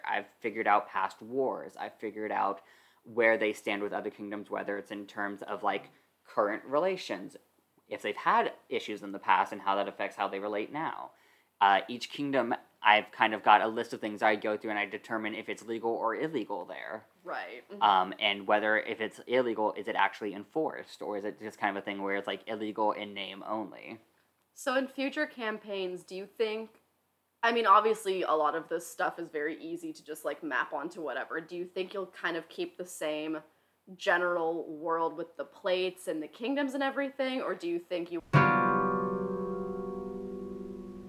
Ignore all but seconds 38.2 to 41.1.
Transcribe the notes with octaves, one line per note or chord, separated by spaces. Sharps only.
F#3 G3 B3 F4 G4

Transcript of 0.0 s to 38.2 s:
I've figured out past wars. I've figured out where they stand with other kingdoms, whether it's in terms of like current relations, if they've had issues in the past, and how that affects how they relate now. Uh, each kingdom, I've kind of got a list of things I go through, and I determine if it's legal or illegal there, right. um, and whether if it's illegal, is it actually enforced, or is it just kind of a thing where it's like illegal in name only? So, in future campaigns, do you think? I mean, obviously, a lot of this stuff is very easy to just like map onto whatever. Do you think you'll kind of keep the same general world with the plates and the kingdoms and everything, or do you think you